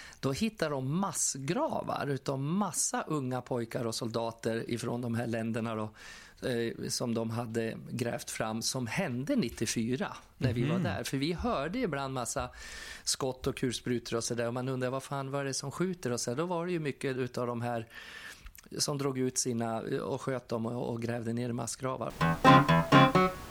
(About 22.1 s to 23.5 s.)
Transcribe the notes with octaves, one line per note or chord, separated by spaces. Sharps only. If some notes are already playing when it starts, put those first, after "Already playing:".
E2
C#3 F3 G#3 C4
E2
C#3 F3 G#3 C4
F#3